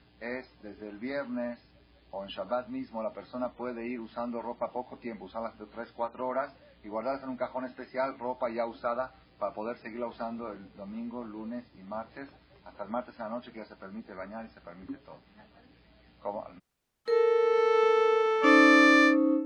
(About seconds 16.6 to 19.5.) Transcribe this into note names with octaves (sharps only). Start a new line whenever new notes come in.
A4 A#4
C#4 D#4 C5 D5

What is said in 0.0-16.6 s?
es, desde el viernes o en Shabbat mismo, la persona puede ir usando ropa poco tiempo, usarla de 3, 4 horas y guardarse en un cajón especial ropa ya usada para poder seguirla usando el domingo, lunes y martes, hasta el martes en la noche que ya se permite bañar y se permite todo. ¿Cómo?